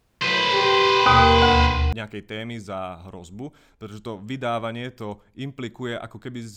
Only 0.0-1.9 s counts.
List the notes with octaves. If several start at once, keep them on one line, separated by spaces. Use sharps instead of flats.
A2 F#3 B4 C5
G4
D#2 B2 A#3
D2